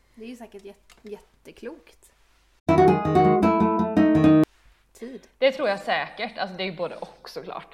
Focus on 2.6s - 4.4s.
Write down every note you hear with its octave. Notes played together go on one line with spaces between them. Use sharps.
D#3 E4
F#4
G#3 G#4
D#3
F#4
G#3
A3 E4
A3
A3
A3 D#4
D#3
D#4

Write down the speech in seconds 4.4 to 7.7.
Tid. Det tror jag säkert. Alltså det är ju både och såklart.